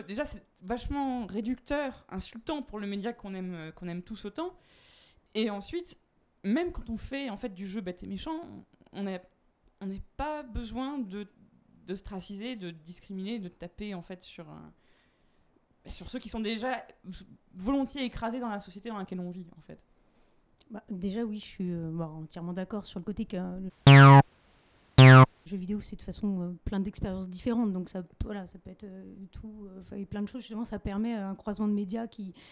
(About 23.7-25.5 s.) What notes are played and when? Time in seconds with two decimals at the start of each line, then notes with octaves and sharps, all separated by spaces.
23.87 C#3
24.98 C3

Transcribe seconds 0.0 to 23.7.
Déjà, c'est vachement réducteur, insultant pour le média qu'on aime, euh, qu'on aime tous autant. Et ensuite, même quand on fait en fait du jeu bête et méchant, on n'a on n'est pas besoin de d'ostraciser, de discriminer, de taper en fait sur un- sur ceux qui sont déjà volontiers écrasés dans la société dans laquelle on vit en fait. Bah, déjà, oui, je suis euh, bah, entièrement d'accord sur le côté que euh, le